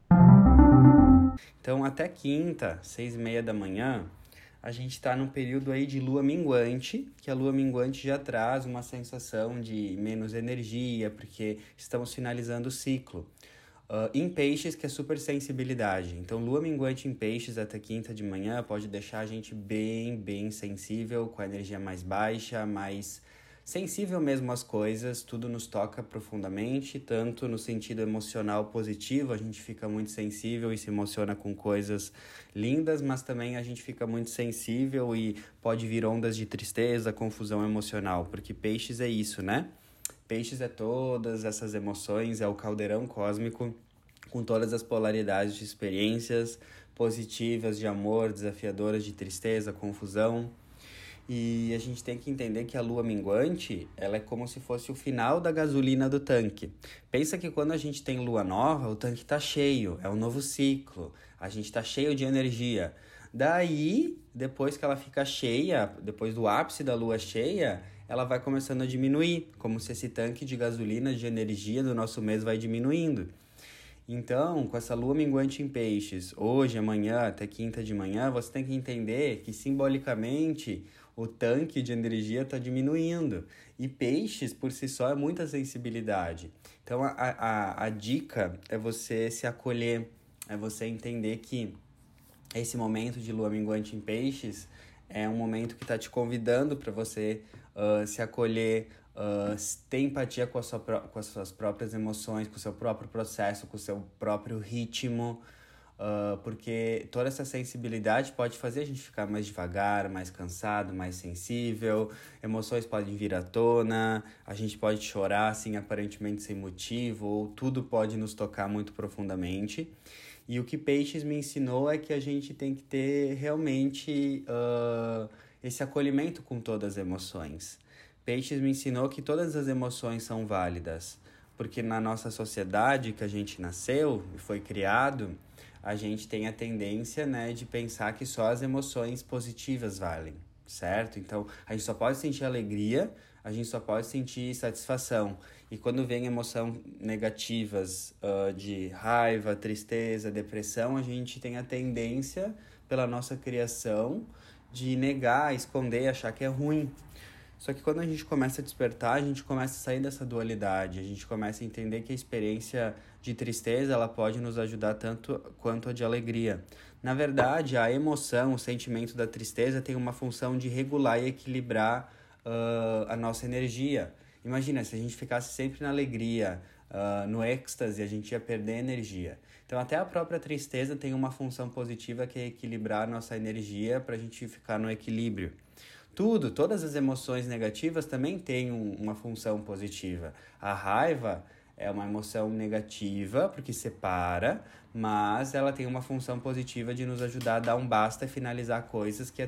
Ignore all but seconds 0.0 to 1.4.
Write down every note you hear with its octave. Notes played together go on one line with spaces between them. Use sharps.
F3
C3
G3
C2 C4
D4
C3 C4
D4
F1 C4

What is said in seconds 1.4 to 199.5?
Então, até quinta, seis e meia da manhã, a gente está num período aí de lua minguante, que a lua minguante já traz uma sensação de menos energia, porque estamos finalizando o ciclo. Uh, em peixes, que é super sensibilidade. Então, lua minguante em peixes até quinta de manhã pode deixar a gente bem, bem sensível, com a energia mais baixa, mais sensível mesmo às coisas, tudo nos toca profundamente, tanto no sentido emocional positivo, a gente fica muito sensível e se emociona com coisas lindas, mas também a gente fica muito sensível e pode vir ondas de tristeza, confusão emocional, porque peixes é isso, né? Peixes é todas essas emoções, é o caldeirão cósmico com todas as polaridades de experiências positivas, de amor, desafiadoras, de tristeza, confusão. E a gente tem que entender que a lua minguante, ela é como se fosse o final da gasolina do tanque. Pensa que quando a gente tem lua nova, o tanque está cheio, é um novo ciclo, a gente está cheio de energia. Daí, depois que ela fica cheia, depois do ápice da lua cheia, ela vai começando a diminuir, como se esse tanque de gasolina, de energia do nosso mês vai diminuindo. Então, com essa lua minguante em peixes, hoje, amanhã, até quinta de manhã, você tem que entender que simbolicamente o tanque de energia está diminuindo. E peixes, por si só, é muita sensibilidade. Então, a, a, a dica é você se acolher, é você entender que esse momento de lua minguante em peixes é um momento que está te convidando para você uh, se acolher, uh, ter empatia com, sua com as suas próprias emoções, com o seu próprio processo, com o seu próprio ritmo, uh, porque toda essa sensibilidade pode fazer a gente ficar mais devagar, mais cansado, mais sensível, emoções podem vir à tona, a gente pode chorar assim aparentemente sem motivo, tudo pode nos tocar muito profundamente. E o que Peixes me ensinou é que a gente tem que ter realmente uh, esse acolhimento com todas as emoções. Peixes me ensinou que todas as emoções são válidas, porque na nossa sociedade que a gente nasceu e foi criado, a gente tem a tendência né, de pensar que só as emoções positivas valem certo? Então, a gente só pode sentir alegria, a gente só pode sentir satisfação. E quando vem emoção negativas uh, de raiva, tristeza, depressão, a gente tem a tendência, pela nossa criação, de negar, esconder, achar que é ruim. Só que quando a gente começa a despertar, a gente começa a sair dessa dualidade, a gente começa a entender que a experiência de tristeza ela pode nos ajudar tanto quanto a de alegria. Na verdade, a emoção, o sentimento da tristeza tem uma função de regular e equilibrar uh, a nossa energia. Imagina se a gente ficasse sempre na alegria, uh, no êxtase, a gente ia perder energia. Então, até a própria tristeza tem uma função positiva que é equilibrar nossa energia para a gente ficar no equilíbrio. Tudo, todas as emoções negativas também têm um, uma função positiva. A raiva é uma emoção negativa, porque separa, mas ela tem uma função positiva de nos ajudar a dar um basta e finalizar coisas que a